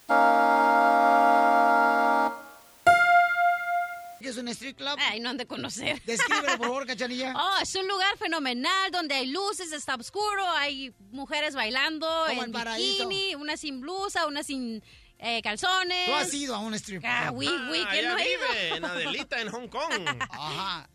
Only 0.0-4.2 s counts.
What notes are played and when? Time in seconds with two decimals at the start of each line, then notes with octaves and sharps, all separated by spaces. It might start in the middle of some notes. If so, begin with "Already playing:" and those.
0.09 A#3 C#4 D#4 F5
2.87 F5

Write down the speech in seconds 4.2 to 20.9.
qué es un street club, Ay, no han de conocer. descríbelo, por favor, Cachanilla. Oh, es un lugar fenomenal donde hay luces, está oscuro, hay mujeres bailando Como en bikini, una sin blusa, una sin eh, calzones. Tú has ido a un strip club. Ah, oui, oui, Ah, ¿quién allá no ha ido? vive, en Adelita, en Hong Kong. Ajá.